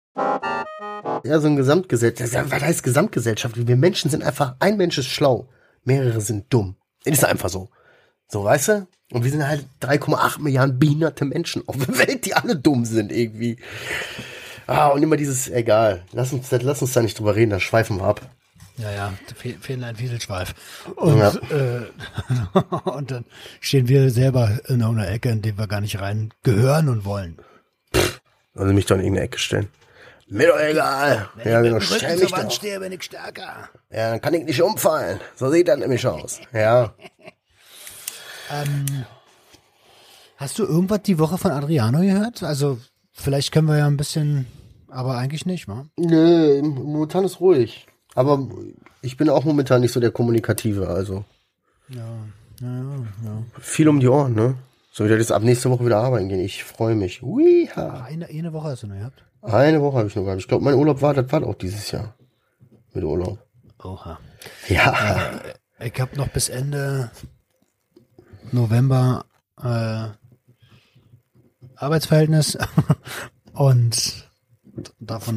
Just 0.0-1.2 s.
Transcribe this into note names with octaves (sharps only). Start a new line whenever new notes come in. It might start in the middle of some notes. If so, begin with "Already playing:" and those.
E3 G3 G#3 C4 C#4
E2 A2 G4 A5 A#5 F6
D#5
G#3 D#5
B2 D3 E3